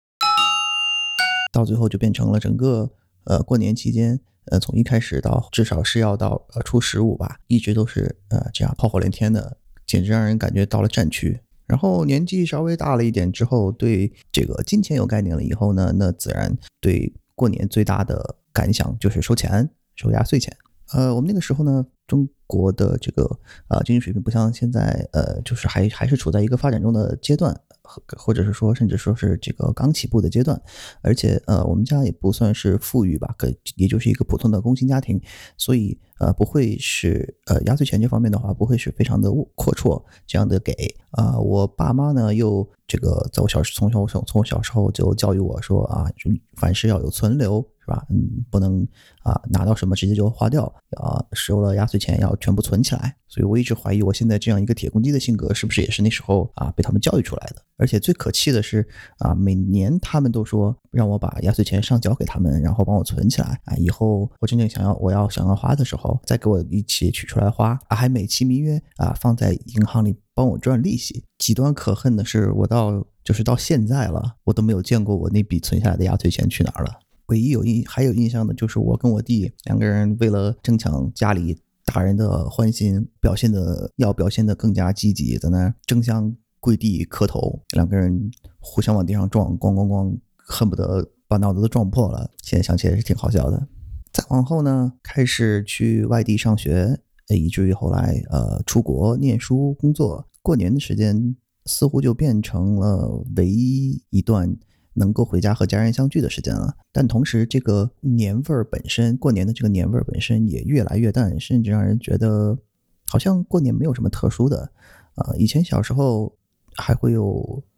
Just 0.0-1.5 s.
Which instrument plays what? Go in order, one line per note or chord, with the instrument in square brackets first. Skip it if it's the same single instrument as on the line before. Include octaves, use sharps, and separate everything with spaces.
[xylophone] G#5 E6
[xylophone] D#6 [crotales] F7
[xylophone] F#5 F#6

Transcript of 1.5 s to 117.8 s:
到最后就变成了整个呃过年期间，呃，从一开始到至少是要到呃初十五吧，一直都是呃这样炮火连天的。简直让人感觉到了战区。然后年纪稍微大了一点之后，对这个金钱有概念了以后呢，那自然对过年最大的感想就是收钱、收压岁钱。呃，我们那个时候呢，中国的这个呃经济水平不像现在呃就是还还是处在一个发展中的阶段，或者是说甚至说是这个刚起步的阶段，而且呃我们家也不算是富裕吧，可也就是一个普通的工薪家庭，所以呃不会是呃压岁钱这方面的话不会是非常的阔绰这样的给啊，我爸妈呢又这个在我小时从小从从小时候就教育我说啊，凡事要有存留。是吧？嗯，不能啊，拿到什么直接就花掉啊，收了压岁钱要全部存起来。所以我一直怀疑，我现在这样一个铁公鸡的性格，是不是也是那时候啊被他们教育出来的？而且最可气的是啊，每年他们都说让我把压岁钱上交给他们，然后帮我存起来啊，以后我真正想要我要想要花的时候，再给我一起取出来花啊，还美其名曰啊放在银行里帮我赚利息。极端可恨的是，我到就是到现在了，我都没有见过我那笔存下来的压岁钱去哪儿了。唯一有印还有印象的就是我跟我弟两个人为了争抢家里大人的欢心，表现的要表现的更加积极，在那争相跪地磕头，两个人互相往地上撞，咣咣咣，恨不得把脑子都撞破了。现在想起来是挺好笑的。再往后呢，开始去外地上学，以至于后来呃出国念书工作，过年的时间似乎就变成了唯一一段。能够回家和家人相聚的时间了，但同时这个年味儿本身，过年的这个年味儿本身也越来越淡，甚至让人觉得好像过年没有什么特殊的。啊，以前小时候还会有